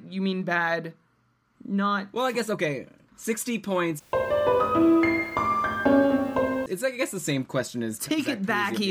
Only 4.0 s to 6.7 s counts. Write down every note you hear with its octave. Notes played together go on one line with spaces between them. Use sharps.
C5
D5
B4
D#6
E4
C7
D6
G6
C#4
C4
C5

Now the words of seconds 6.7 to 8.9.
It's like I guess the same question as Take Zach it back, Parise at the